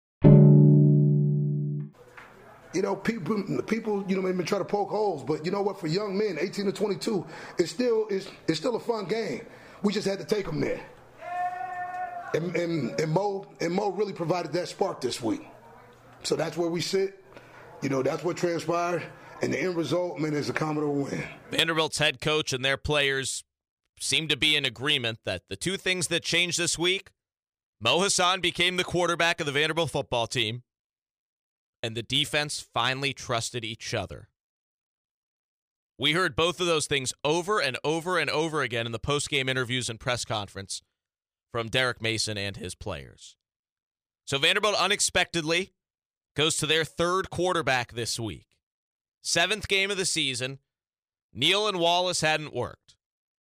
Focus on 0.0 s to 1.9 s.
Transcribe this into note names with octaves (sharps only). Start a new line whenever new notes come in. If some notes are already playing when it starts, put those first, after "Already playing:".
D3 F#3 G#3 D4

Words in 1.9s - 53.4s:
You know, people, people, you know, maybe try to poke holes, but you know what? For young men, 18 to 22, it's still it's, it's still a fun game. We just had to take them there. And, and, and Mo and Mo really provided that spark this week. So that's where we sit. You know, that's what transpired. And the end result, man, is a Commodore win. Vanderbilt's head coach and their players seem to be in agreement that the two things that changed this week Mo Hassan became the quarterback of the Vanderbilt football team, and the defense finally trusted each other. We heard both of those things over and over and over again in the post-game interviews and press conference from Derek Mason and his players. So Vanderbilt unexpectedly goes to their third quarterback this week. seventh game of the season, Neal and Wallace hadn't worked.